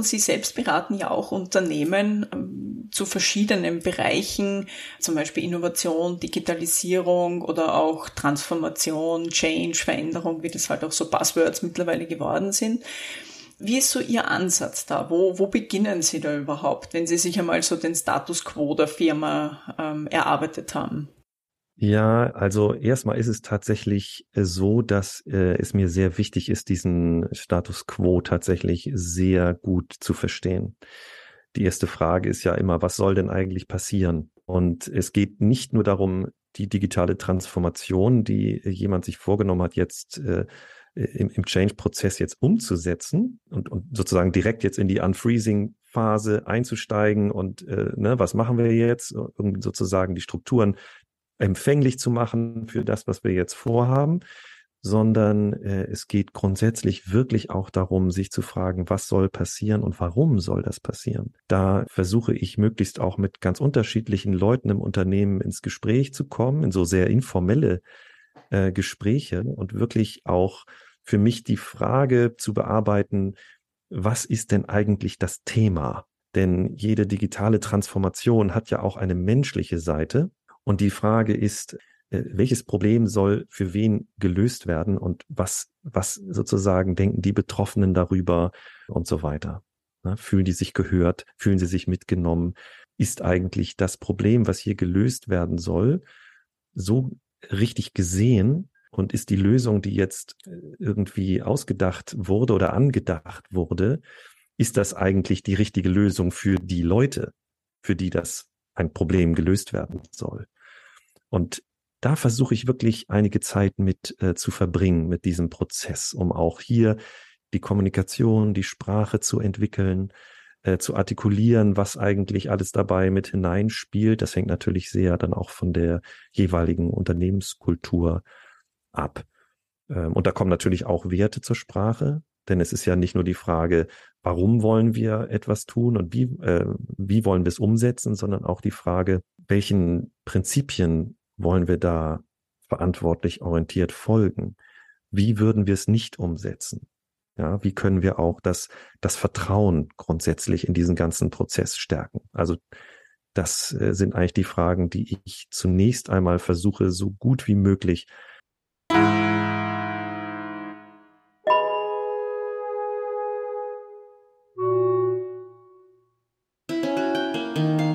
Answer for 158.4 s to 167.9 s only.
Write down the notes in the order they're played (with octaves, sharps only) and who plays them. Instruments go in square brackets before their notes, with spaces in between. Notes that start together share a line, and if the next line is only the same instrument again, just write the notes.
[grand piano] G#2 E3 E4
[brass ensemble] G#4 B4 [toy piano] D#5 B5
[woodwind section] A#2 F#4
[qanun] E4
C#4
F#4
G5
A#3
D#3
F5